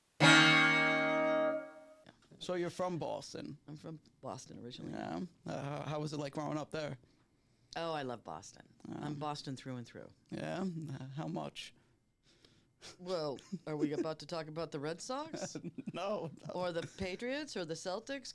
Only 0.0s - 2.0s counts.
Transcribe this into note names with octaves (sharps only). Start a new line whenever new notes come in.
D#3 A#3 C#4